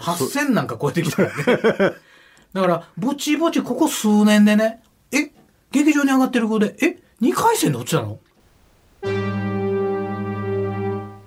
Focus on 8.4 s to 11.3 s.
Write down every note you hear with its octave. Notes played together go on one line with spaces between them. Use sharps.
G#2 G3 G4